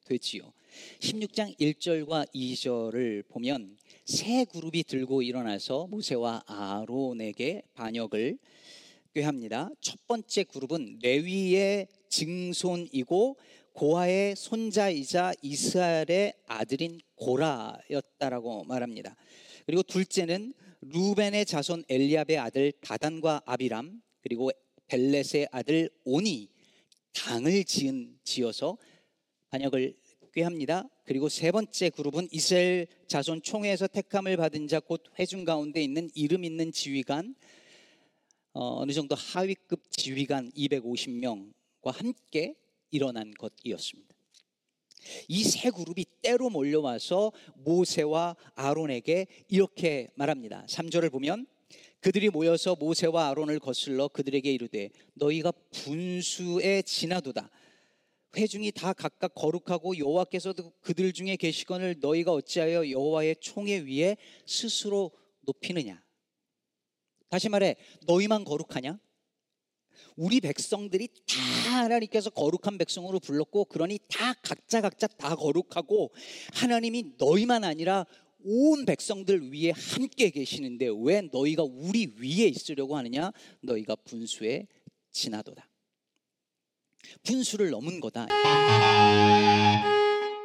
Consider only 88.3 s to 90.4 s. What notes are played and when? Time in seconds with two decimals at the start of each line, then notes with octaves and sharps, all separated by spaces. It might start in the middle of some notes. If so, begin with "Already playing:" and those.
Already playing: G#4
88.45 D3
88.69 A2
88.81 A2
88.91 G#2
89.82 G#4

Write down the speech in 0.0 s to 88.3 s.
되지요. 16장 1절과 2절을 보면 세 그룹이 들고 일어나서 모세와 아론에게 반역을 꾀합니다. 첫 번째 그룹은 레위의 증손이고 고아의 손자이자 이스라엘의 아들인 고라였다라고 말합니다. 그리고 둘째는 루벤의 자손 엘리압의 아들 다단과 아비람 그리고 벨렛의 아들 오니 당을 지은 지어서 반역을 꾀합니다. 그리고 세 번째 그룹은 이스라엘 자손 총회에서 택함을 받은 자곧 회중 가운데 있는 이름 있는 지휘관 어, 어느 정도 하위급 지휘관 250명과 함께 일어난 것이었습니다. 이세 그룹이 때로 몰려와서 모세와 아론에게 이렇게 말합니다. 3절을 보면 그들이 모여서 모세와 아론을 거슬러 그들에게 이르되 너희가 분수에 지나도다. 회중이 다 각각 거룩하고 여호와께서도 그들 중에 계시거늘 너희가 어찌하여 여호와의 총에 위에 스스로 높이느냐? 다시 말해 너희만 거룩하냐? 우리 백성들이 다 하나님께서 거룩한 백성으로 불렀고 그러니 다 각자 각자 다 거룩하고 하나님이 너희만 아니라 온 백성들 위에 함께 계시는데 왜 너희가 우리 위에 있으려고 하느냐? 너희가 분수에 지나도다. 분수를 넘은 거다.